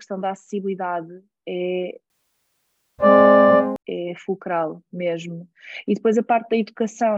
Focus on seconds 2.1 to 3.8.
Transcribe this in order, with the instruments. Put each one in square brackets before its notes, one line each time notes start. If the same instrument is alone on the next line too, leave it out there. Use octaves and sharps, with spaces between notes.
[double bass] G#3 C4 [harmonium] D5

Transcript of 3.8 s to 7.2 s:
é fulcral mesmo. E depois a parte da educação,